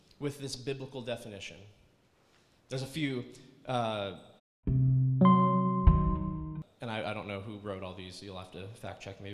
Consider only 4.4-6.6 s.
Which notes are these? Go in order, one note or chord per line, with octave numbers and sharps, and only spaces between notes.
C3
F#3 C6
D#3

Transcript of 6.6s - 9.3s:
and I, I don't know who wrote all these, you'll have to fact check me,